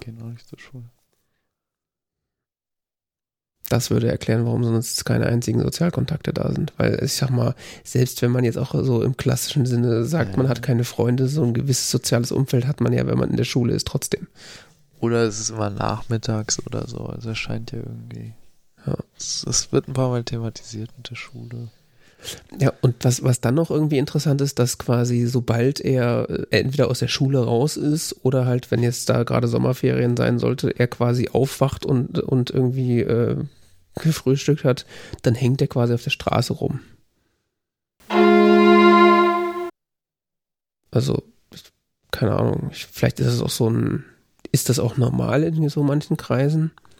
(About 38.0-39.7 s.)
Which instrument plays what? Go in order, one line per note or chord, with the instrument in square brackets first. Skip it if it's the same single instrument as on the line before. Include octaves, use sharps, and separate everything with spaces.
[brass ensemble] G#3 [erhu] F4